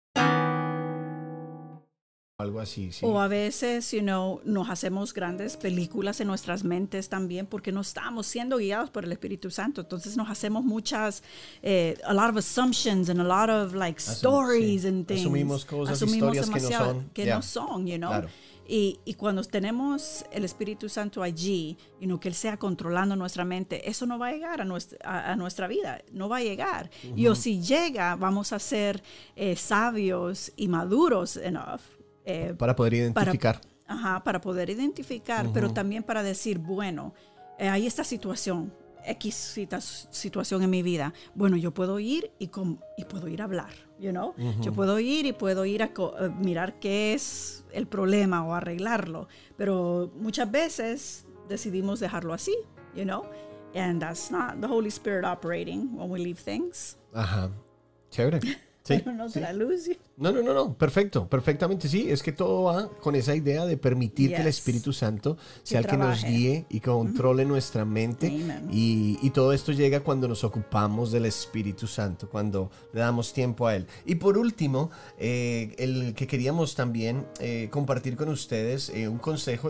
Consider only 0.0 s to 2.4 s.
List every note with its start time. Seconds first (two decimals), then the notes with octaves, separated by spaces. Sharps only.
0.16 D#3 E3 B3 C#4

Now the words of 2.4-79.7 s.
algo así. Sí. O a veces, you know, nos hacemos grandes películas en nuestras mentes también porque no estamos siendo guiados por el Espíritu Santo. Entonces nos hacemos muchas, eh, a lot of assumptions and a lot of like stories sí. and things. Asumimos cosas, Asumimos historias que no son. Que yeah. no son, you know. Claro. Y, y, cuando tenemos el Espíritu Santo allí, y no que Él sea controlando nuestra mente, eso no va a llegar a nuestra, a, a nuestra vida, no va a llegar. Uh -huh. Y o si llega, vamos a ser eh, sabios y maduros enough. Eh, para poder identificar. Para, ajá, para poder identificar, uh -huh. pero también para decir, bueno, eh, hay esta situación, X situación en mi vida, bueno, yo puedo ir y, con, y puedo ir a hablar, you know? Uh -huh. Yo puedo ir y puedo ir a mirar qué es el problema o arreglarlo, pero muchas veces decidimos dejarlo así, you know? And that's not the Holy Spirit operating when we leave things. Ajá. Chévere. Sí, no, sí. No, no, no, no, perfecto, perfectamente, sí, es que todo va con esa idea de permitir yes. que el Espíritu Santo sea que el que nos guíe y controle nuestra mente y, y, todo esto llega cuando nos ocupamos del Espíritu Santo, cuando le damos tiempo a Él. Y por último, eh, el que queríamos también eh, compartir con ustedes, eh, un consejo,